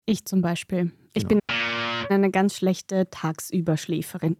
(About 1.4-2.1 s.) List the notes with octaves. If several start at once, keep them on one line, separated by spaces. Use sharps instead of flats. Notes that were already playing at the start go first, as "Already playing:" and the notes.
A#2